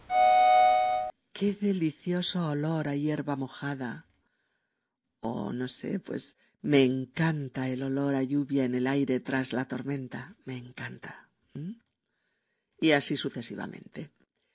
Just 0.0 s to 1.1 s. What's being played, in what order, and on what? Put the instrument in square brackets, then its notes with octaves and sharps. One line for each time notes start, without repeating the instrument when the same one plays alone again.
[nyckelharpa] D#5 F#5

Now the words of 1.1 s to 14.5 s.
qué delicioso olor a hierba mojada. O no sé, pues me encanta el olor a lluvia en el aire tras la tormenta. Me encanta. Y así sucesivamente.